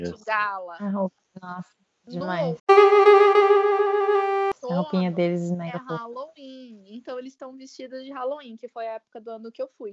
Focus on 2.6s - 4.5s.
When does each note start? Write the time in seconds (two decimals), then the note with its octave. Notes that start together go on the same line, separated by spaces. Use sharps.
2.69 G4
2.77 G#4
2.83 G4
2.92 G#4
2.99 G4
3.05 G#4
3.13 G4
3.20 G#4
3.27 G4
3.35 G#4
3.41 G4
3.50 G#4
3.56 G4
3.64 G#4
3.72 G4
3.79 G#4
3.86 G4
3.93 G#4
4.00 G4
4.08 G#4
4.15 G4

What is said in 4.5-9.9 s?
Outono, a roupinha deles mega É Halloween. Então eles estão vestidos de Halloween, que foi a época do ano que eu fui.